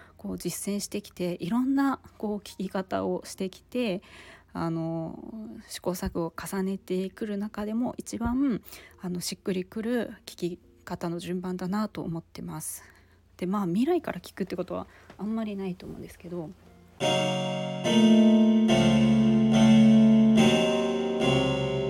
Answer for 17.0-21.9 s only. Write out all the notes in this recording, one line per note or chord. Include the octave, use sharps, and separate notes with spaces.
C#3 F#3 A#3 D#4
A#2 A3 D#4
C#2 C#3 F3 A3
C#2 C#3 A3
D#2 D#3 F#3 C4 D#4
C#2 C3 F#3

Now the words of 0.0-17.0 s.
こう実践してきていろんなこう聞き方をしてきてあの試行錯誤を重ねてくる中でも一番あのしっくりくる聞き方の順番だなと思ってます。でまあ未来から聞くってことはあんまりないと思うんですけど、